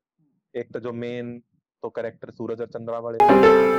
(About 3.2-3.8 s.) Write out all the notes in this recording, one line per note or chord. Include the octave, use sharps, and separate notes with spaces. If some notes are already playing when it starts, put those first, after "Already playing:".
Already playing: B2 G#4
G3 C4
A4